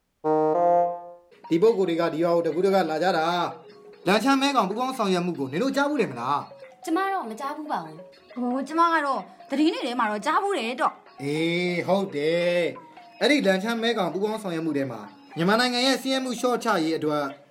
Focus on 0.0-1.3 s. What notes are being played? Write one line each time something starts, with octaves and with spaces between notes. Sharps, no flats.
D#3
F3